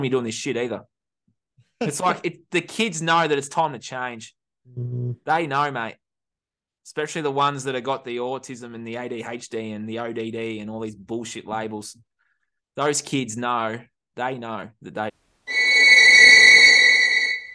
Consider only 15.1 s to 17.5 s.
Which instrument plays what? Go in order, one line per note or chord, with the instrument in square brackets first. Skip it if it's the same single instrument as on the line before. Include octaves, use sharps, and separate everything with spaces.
[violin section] B6 C#7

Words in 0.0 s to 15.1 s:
to be doing this shit either." It's like it, the kids know that it's time to change. They know, mate. Especially the ones that have got the autism and the ADHD and the ODD and all these bullshit labels. Those kids know, they know that they